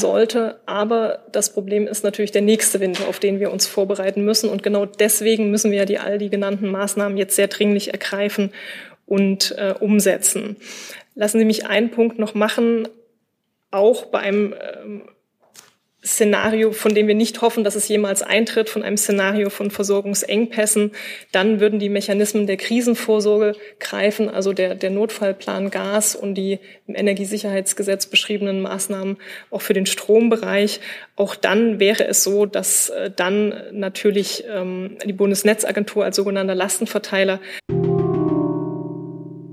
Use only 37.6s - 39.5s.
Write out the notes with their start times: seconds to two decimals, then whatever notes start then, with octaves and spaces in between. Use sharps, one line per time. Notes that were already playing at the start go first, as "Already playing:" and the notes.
37.69 C3 E3 G#3 F4 G4
37.84 F4 G4
37.99 E4 F#4
38.14 D#4 F4
38.28 D4 E4